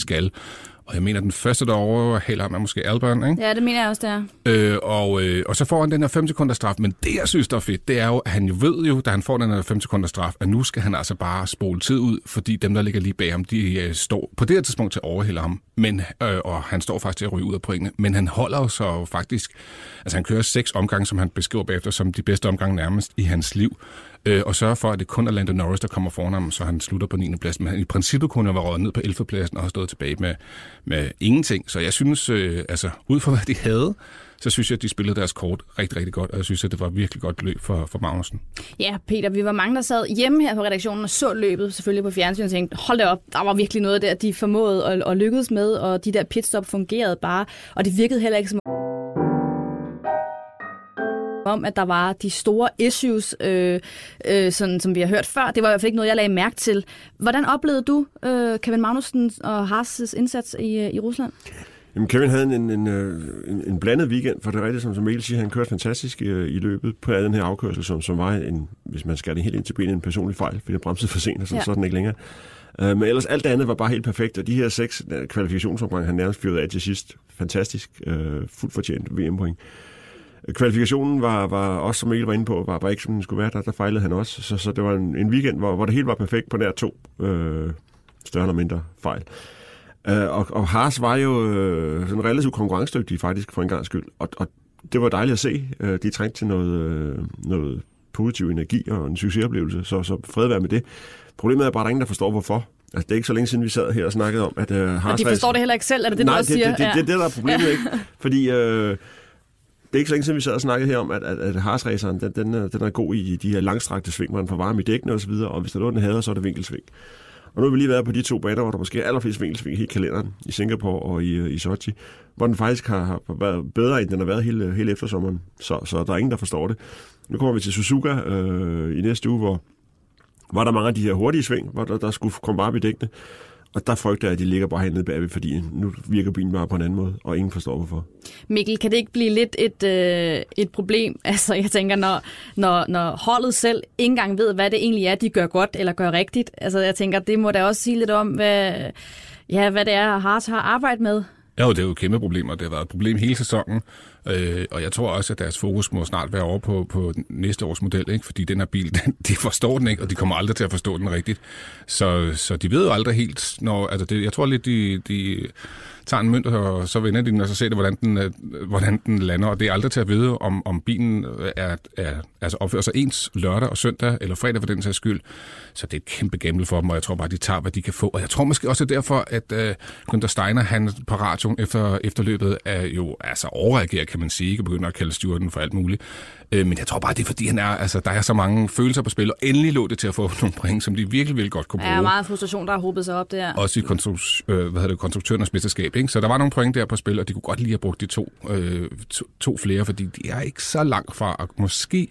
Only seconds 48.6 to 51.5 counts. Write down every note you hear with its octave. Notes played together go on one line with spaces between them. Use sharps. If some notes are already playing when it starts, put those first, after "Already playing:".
C3 B4
D#2 D3 F3 G3 A#3 B3
D#5 F#5 G5 A#5
D#6 A#6
A3 C4 G6